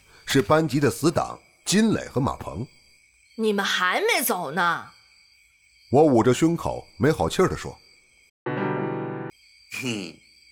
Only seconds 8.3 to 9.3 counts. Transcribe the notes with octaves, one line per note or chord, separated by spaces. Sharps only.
B2 D3
G3
D3 F#3
E3 G3